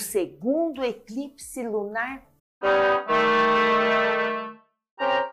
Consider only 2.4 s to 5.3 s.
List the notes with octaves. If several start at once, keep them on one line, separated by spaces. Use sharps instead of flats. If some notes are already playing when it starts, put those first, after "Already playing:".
G3 B3 C#4 D#4
D#3 G3 A3
C4 C#4 G4 A#4 C5 A#5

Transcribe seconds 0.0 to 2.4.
segundo eclipse lunar